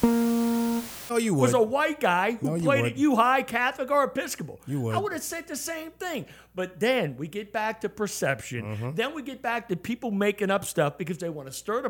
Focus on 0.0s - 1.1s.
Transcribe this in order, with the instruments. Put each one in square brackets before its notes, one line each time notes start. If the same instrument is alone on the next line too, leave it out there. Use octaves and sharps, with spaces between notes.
[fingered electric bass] A#3